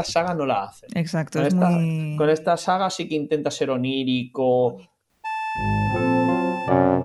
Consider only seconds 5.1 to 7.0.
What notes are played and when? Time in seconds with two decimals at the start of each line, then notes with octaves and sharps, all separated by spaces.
5.24 A5
5.57 G#1
5.92 A#2 F3 C4 A4
6.28 F#3 F4
6.68 F#2 C3 C#4 F#4 D5